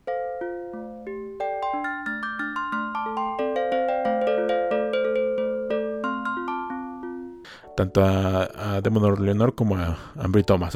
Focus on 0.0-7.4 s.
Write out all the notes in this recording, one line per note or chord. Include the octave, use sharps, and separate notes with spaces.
A4 C5 F5
F4
A3
G4
A4 D5 G5
G5 C6
D4
F6 A6
A3 F6 A6
D6 G6
D4 F6 A6
C6 F6
A3 C6 F6
A5 D6
A4
G5 C6
C4 A4 D5
C5 F5
C4 C5 F5
D5 G5
A3 C5 F5
C5
A4 D5
F4
C5 F5
A3 A4 D5
C5
A4
C5
A3 C5
A3 A4 D5
C4 C6 F6
C6 F6
F4
A5 D6
C4
F4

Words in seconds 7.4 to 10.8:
tanto a, a Demon como a Ambry Thomas.